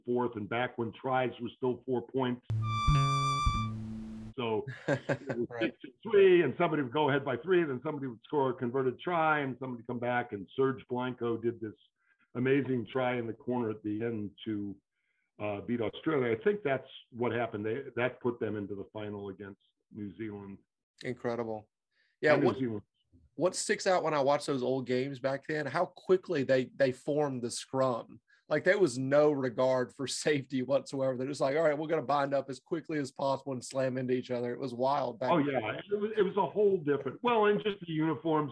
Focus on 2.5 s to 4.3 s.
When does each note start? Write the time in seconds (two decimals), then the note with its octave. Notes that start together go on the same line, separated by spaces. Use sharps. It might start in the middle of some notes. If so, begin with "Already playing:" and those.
Already playing: A2
2.64 D6
2.88 D3
2.95 C#3
3.46 B2
3.54 A2